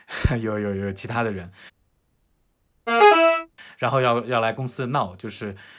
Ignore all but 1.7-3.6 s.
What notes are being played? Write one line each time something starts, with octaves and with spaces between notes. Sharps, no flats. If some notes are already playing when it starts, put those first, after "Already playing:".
A#3
G#4
E4